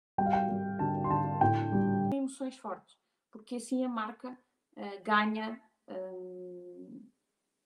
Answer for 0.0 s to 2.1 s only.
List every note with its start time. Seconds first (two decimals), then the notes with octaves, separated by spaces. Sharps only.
0.18 G3 G5
0.26 F5
0.33 G5
0.49 G3
0.79 D3 A5
1.04 C6
1.10 D3 A5
1.41 A2 G5
1.72 G3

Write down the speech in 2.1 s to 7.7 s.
emoções fortes, porque assim a marca uh, ganha. Uh,